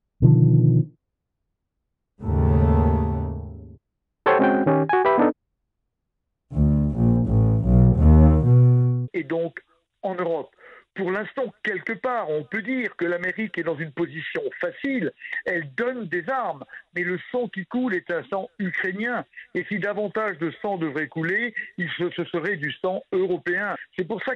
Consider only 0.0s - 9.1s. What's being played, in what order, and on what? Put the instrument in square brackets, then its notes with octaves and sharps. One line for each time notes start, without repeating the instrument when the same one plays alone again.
[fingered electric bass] B2 D3 D#3 F3
[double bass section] D#2 G#2 C#3 A3
[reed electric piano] G4 A4 C5 C#5 F#5 G5
G#3 C4 C#4 F#4 F#5 G5
D#3 C#4 G4
F#4 G#5
G4 B4 E5 B5
B3 D4 D#4 A4
[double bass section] D2
A#1
A1
B1
D#2
B2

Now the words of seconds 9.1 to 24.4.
et donc en Europe pour l'instant, quelque part, on peut dire que l'Amérique est dans une position facile. Elle donne des armes, mais le sang qui coule est un sang ukrainien. Et si davantage de sang devrait couler, ce serait du sang européen. C'est pour ça